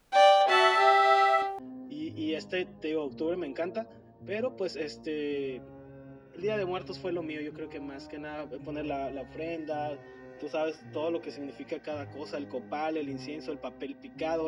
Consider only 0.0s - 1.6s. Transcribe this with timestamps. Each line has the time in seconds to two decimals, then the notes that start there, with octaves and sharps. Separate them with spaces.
0.12 D5 G5
0.48 F#4 E5 A5
0.78 G4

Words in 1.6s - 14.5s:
Y, y este, te digo, octubre me encanta. Pero pues este, el Día de Muertos fue lo mío. Yo creo que más que nada poner la, la ofrenda, Tú sabes todo lo que significa cada cosa, el copal, el incienso, el papel picado,